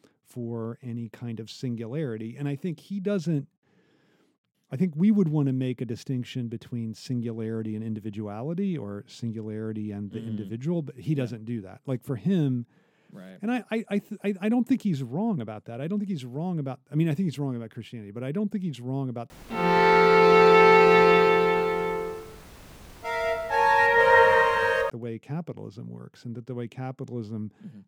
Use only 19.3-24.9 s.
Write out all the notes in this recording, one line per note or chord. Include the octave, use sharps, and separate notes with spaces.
F3 G4 A4
A#4 E5 F5
A#4 C#5 G#5 A5
C5 C#5 D#5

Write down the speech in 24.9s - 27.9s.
the way capitalism works and that the way capitalism Mhm.